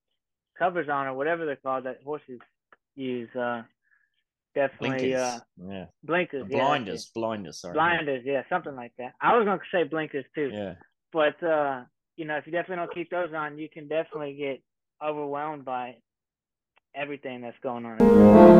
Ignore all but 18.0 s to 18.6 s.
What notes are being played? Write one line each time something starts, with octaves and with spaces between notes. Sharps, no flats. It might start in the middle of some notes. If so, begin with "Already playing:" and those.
Already playing: G#3 A#3
G#2
F3 A3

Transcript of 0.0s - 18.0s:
covers on or whatever they're called that horses use, uh, definitely Blinkers. uh yeah. blinkers, The yeah, blinders. Blinders. Sorry. blinders, yeah, something like that. I was gonna say blinkers too, Yeah. but uh, you know, if you definitely don't keep those on, you can definitely get overwhelmed by everything that's going on.